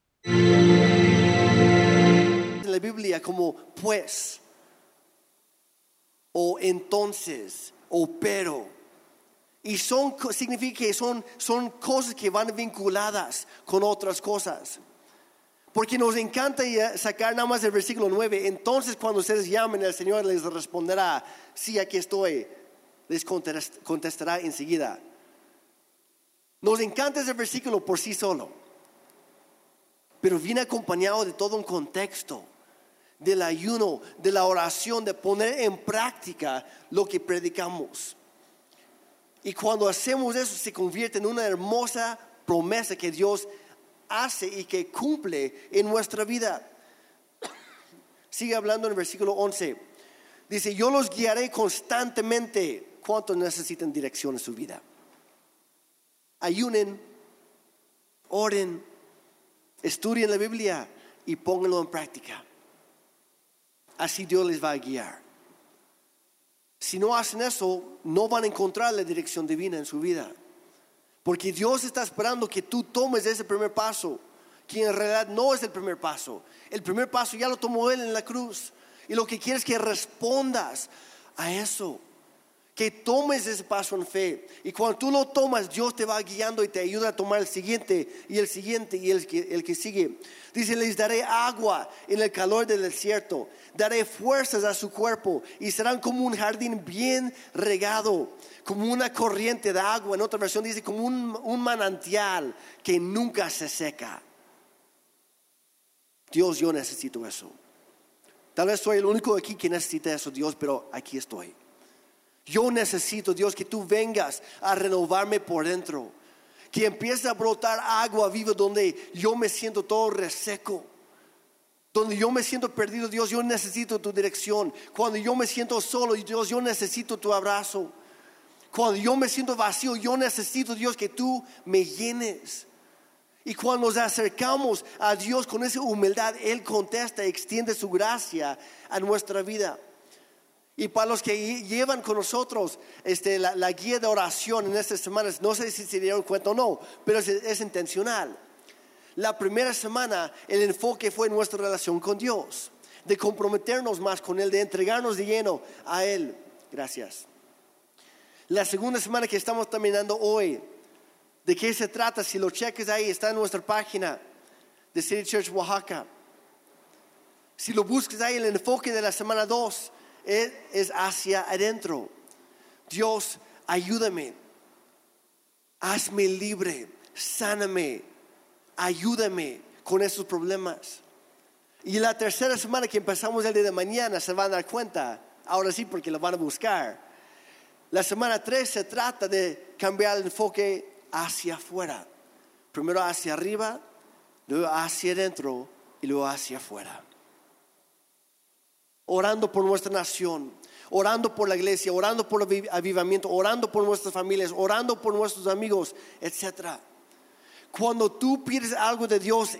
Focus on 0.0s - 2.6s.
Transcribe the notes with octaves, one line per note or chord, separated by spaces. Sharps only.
G2 A#2 F3 F4 A4 B6